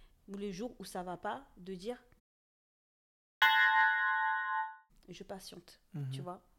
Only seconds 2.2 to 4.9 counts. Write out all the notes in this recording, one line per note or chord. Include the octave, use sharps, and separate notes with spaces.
A5 C6 F#6 G#6 A#6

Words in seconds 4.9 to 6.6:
je patiente, Mhm. tu vois.